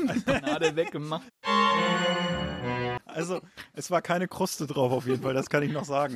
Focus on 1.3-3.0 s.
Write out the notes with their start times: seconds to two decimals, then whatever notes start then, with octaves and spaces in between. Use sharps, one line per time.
1.45 G#3 A#4 C#5 A5 C6
1.75 F3 F#3 F#6
2.33 D2
2.62 B2 B3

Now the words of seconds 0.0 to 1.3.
Panade weggemacht.